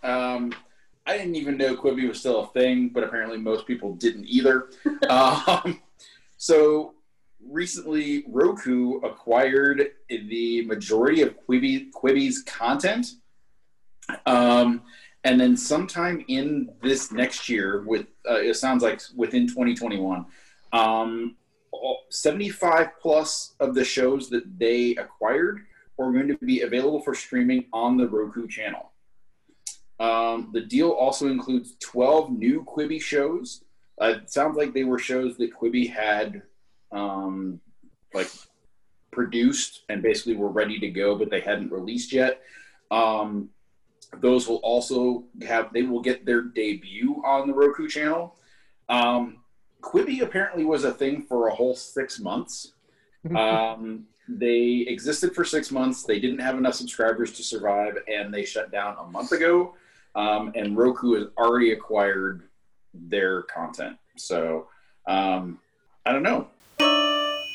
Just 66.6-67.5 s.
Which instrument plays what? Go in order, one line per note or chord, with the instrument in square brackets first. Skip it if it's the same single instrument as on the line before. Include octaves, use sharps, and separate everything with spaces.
[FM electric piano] D4 [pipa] D#4 C#5 E5 [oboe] D5 [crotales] D#7 F#7